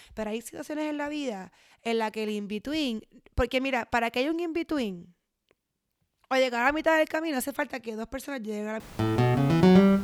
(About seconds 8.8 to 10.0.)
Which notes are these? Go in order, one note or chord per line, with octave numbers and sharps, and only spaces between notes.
A2
B2
C#3
E3
F#3
G3